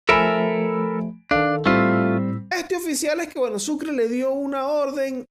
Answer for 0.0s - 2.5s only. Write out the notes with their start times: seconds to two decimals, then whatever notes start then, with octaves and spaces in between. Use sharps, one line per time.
0.09 F3 A3 A4 A#4 E5 G#5 B5 D7
1.31 D#3 D4 A4 F5
1.66 A2 G3 A3 C4 F4 E6 B6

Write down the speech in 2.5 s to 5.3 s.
de este oficial es que, bueno, Sucre le dio una orden,